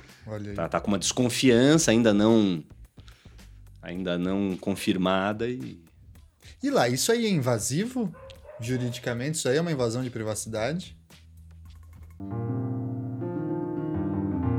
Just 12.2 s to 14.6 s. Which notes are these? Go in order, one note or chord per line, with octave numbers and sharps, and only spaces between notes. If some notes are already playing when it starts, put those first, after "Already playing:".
Already playing: G2
A#2
C3
F3
D#3
F3
D#3
D#3
G2
G2
F2
A#2